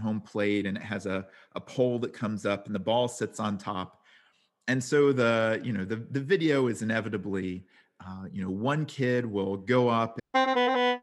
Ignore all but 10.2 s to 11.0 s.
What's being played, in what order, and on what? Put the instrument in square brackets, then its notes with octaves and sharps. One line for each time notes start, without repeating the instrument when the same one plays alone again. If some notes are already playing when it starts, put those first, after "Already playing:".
[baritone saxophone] C4
C4
B3
C4
B3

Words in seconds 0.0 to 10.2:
home plate, and it has a a pole that comes up, and the ball sits on top. And so the you know the the video is inevitably uh, you know one kid will go up